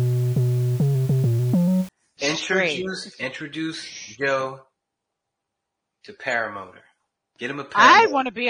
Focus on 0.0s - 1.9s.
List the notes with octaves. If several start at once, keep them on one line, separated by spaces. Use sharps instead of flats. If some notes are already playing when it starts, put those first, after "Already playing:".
Already playing: B2
B2
C#3
C3
C3
A#2
B2
F3
F#3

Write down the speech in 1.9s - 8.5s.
straight. Introduce introduce Joe to paramotor. Get him a paramotor. I want to be